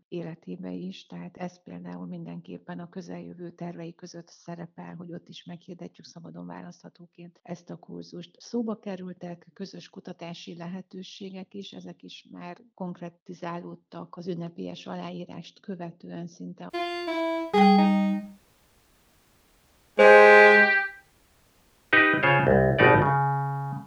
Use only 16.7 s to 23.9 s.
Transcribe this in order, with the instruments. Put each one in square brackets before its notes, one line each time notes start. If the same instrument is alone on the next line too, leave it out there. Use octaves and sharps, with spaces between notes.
[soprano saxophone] F4
E4
[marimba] G3 G5 [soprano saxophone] G#4
[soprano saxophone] D#4
[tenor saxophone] G#3 [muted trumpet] G4 [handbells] C5
[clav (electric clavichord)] D#4 G4 B4
C#3 F4 C5 C#5
C2
G#1 B2 D#4 G4 D5
C#3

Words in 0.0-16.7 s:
életébe is, tehát ez például mindenképpen a közeljövő tervei között szerepel, hogy ott is meghirdetjük szabadon választhatóként ezt a kurzust. Szóba kerültek közös kutatási lehetőségek is, ezek is már konkretizálódtak az ünnepélyes aláírást követően szinte